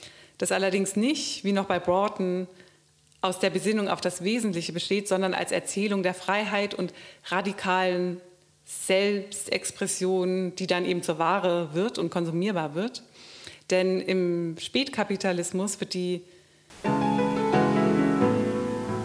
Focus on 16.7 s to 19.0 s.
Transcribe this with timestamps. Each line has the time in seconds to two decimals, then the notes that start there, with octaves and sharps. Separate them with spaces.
16.84 C#3 E3 G#3 A5
17.01 G#5
17.18 B4
17.36 A4
17.53 C#3 E3 G#3 F#4
17.76 E4
17.98 C#4
18.20 A2 F#3 B3
18.88 A2 F#3